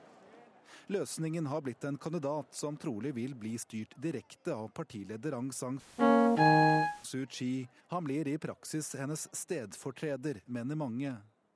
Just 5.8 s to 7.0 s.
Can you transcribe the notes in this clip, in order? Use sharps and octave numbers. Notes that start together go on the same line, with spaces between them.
A#3 C#4
D#3 G#5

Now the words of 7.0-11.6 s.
Suu Kyi. Han blir i praksis hennes stedfortreder, mener mange.